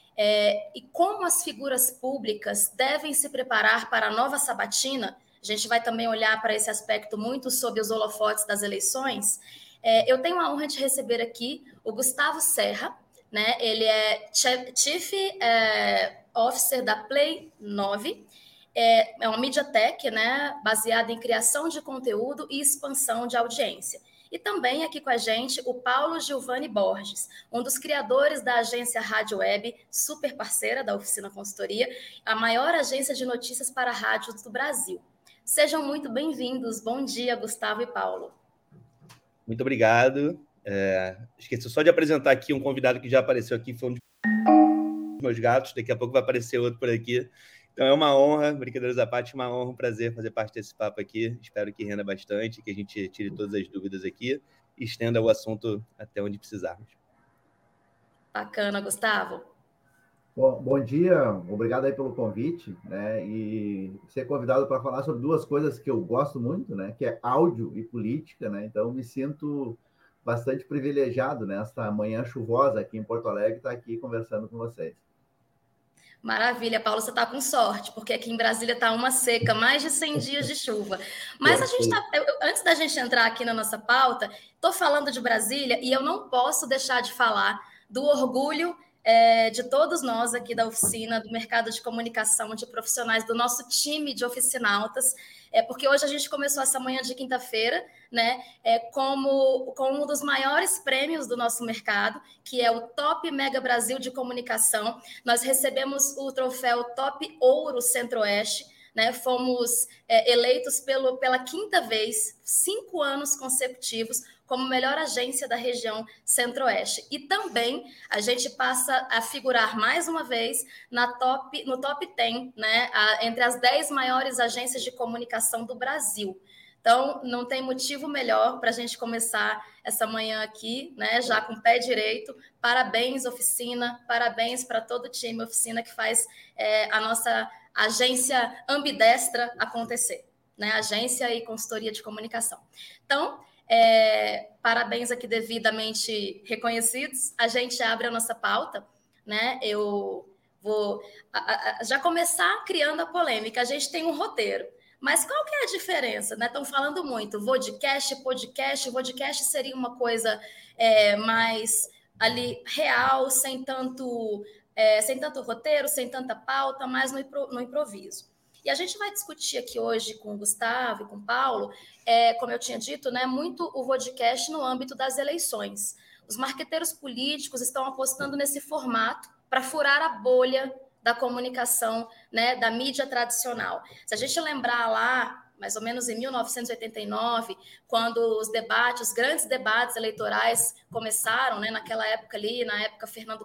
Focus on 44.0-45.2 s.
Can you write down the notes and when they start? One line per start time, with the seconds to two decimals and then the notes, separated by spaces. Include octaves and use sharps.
44.24 A3 A#6
44.46 D#4 D#5 F#5 G5